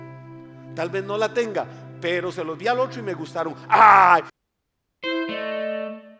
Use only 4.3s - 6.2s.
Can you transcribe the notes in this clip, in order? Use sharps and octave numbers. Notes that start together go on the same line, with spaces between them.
E4 C5 G6
A3 D5 D#5